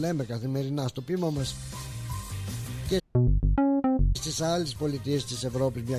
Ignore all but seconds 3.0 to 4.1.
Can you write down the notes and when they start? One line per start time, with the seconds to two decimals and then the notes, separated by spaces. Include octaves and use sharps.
3.15 B2
3.27 G1
3.43 G1
3.58 C#4
3.84 C4
3.99 F#1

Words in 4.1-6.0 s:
στις άλλες πολιτείες της Ευρώπης μια